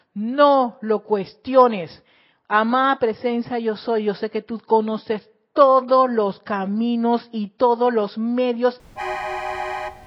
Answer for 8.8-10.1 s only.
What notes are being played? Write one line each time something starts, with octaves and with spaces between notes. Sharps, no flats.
F#4 D#5 G5 G#5 B5 C6